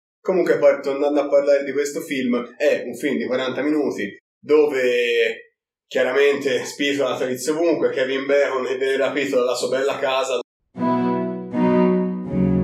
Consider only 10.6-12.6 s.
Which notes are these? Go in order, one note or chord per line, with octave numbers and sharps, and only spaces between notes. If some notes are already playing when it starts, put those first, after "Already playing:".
B2 F#3 B3 E4
B2 F#3 B3 D#4
D#2 C#3 F#3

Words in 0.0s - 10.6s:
Comunque, poi, tornando a parlare di questo film, è un film di 40 minuti dove chiaramente spirito natalizio ovunque, Kevin Bacon che viene rapito dalla sua bella casa